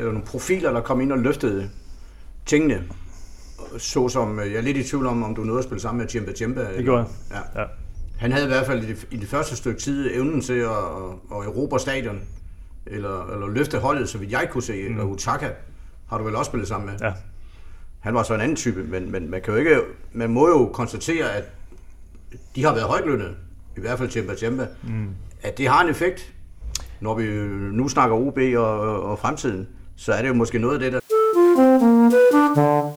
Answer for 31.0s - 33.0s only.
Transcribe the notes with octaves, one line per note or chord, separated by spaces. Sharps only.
A4
F4
C4
A#3
B4
D4
D3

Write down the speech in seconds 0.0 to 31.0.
eller nogle profiler, der kom ind og løftede tingene. Så som, jeg er lidt i tvivl om, om du nåede at spille sammen med Djemba Djemba. Det gjorde jeg. Ja. ja. Han havde i hvert fald i det, i det første stykke tid evnen til at, at, at erobre stadion, eller, eller løfte holdet, så vidt jeg kunne se, mm. eller Utaka har du vel også spillet sammen med. Ja. Han var så en anden type, men, men man, kan jo ikke, man må jo konstatere, at de har været højtlønnet, i hvert fald Tjemba Tjemba, mm. at det har en effekt. Når vi nu snakker OB og, og fremtiden, så er det jo måske noget af det, der